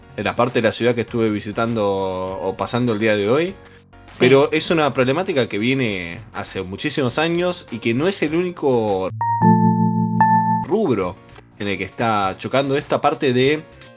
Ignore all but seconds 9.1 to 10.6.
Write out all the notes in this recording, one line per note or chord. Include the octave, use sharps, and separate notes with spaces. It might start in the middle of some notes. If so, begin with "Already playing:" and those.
Already playing: A2
A#5
A#2 F3 A3 A5
A5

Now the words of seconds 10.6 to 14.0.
rubro en el que está chocando esta parte de